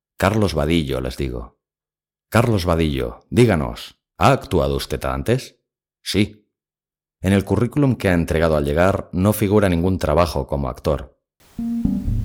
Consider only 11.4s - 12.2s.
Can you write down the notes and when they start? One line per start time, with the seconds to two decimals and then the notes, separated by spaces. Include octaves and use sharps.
11.59 A#3
11.85 G3 A3 B3 C#4
12.05 E1 A2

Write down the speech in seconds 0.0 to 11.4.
Carlos Vadillo, les digo. Carlos Vadillo, díganos, ¿ha actuado usted antes? Sí. En el currículum que ha entregado al llegar no figura ningún trabajo como actor.